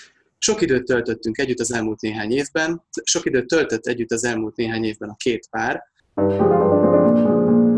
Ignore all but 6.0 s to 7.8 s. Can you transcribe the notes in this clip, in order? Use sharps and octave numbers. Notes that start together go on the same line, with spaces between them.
G2 D#4
F3 G#3 G4
F4
G2 G4
D4
F3 G#3 C4
D4
A#2
F3 G#3
A#2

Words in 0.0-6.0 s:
Sok időt töltöttünk együtt az elmúlt néhány évben, sok időt töltött együtt az elmúlt néhány évben a két pár,